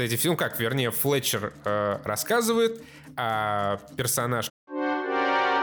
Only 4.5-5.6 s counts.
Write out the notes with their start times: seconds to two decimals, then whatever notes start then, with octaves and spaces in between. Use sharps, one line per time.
4.70 D4 F#4 C5
5.02 C#4 F#4 G4 A#4 C5 D5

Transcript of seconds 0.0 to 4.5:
эти фильмы, как, вернее, Флетчер э, рассказывает, а персонаж,